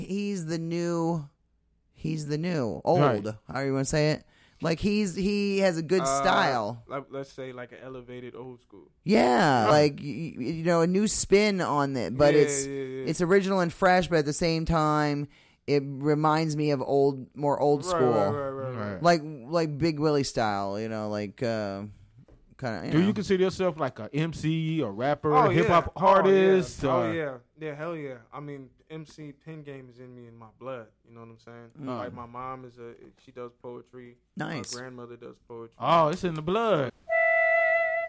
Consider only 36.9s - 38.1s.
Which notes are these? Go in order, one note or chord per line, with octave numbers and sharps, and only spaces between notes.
E5 F5